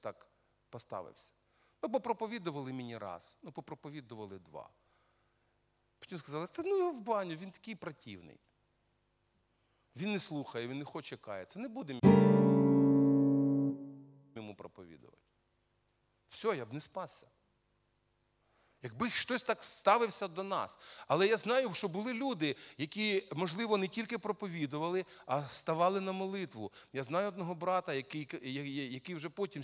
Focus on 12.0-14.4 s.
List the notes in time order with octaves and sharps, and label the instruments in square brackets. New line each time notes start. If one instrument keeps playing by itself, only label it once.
[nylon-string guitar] C#3 G3 A3 C#4 D4 A#4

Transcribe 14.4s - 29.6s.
йому проповідувати. Все, я б не спасся. Якби хтось так ставився до нас. Але я знаю, що були люди, які, можливо, не тільки проповідували, а ставали на молитву. Я знаю одного брата, який який вже потім